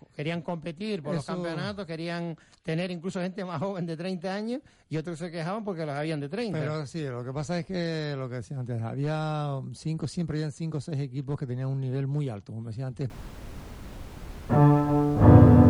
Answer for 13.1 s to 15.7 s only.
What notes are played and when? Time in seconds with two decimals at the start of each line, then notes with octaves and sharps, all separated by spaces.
14.49 D3
15.17 G#1 F2 A#2 D3 B3